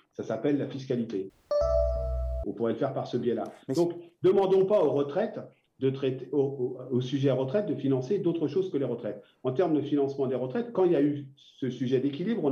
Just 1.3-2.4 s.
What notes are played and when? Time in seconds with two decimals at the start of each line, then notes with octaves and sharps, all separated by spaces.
1.51 D5
1.61 B1 E5
1.96 B1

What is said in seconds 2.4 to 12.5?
On pourrait le faire par ce biais-là. Donc, demandons pas aux retraites de traiter au, au, sujet retraite de financer d'autres choses que les retraites. En termes de financement des retraites, quand il y a eu ce sujet d'équilibre, on